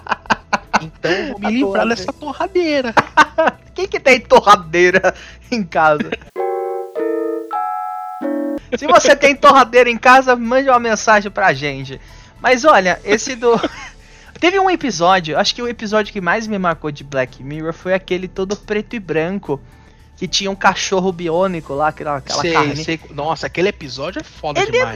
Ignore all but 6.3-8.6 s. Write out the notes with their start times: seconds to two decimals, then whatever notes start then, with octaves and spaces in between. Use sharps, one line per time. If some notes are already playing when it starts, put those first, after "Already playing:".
6.36 F#4 G4 A#4 C#5 G5
6.96 E4 A4 A#4 D#5
7.51 F#5 G#5 E6
8.21 B3 D4 E4 C#5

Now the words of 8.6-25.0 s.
Se você tem torradeira em casa, mande uma mensagem pra gente. Mas olha, esse do. Teve um episódio, acho que o episódio que mais me marcou de Black Mirror foi aquele todo preto e branco que tinha um cachorro biônico lá, aquela, aquela sei, carne. Sei. Nossa, aquele episódio é foda ele demais.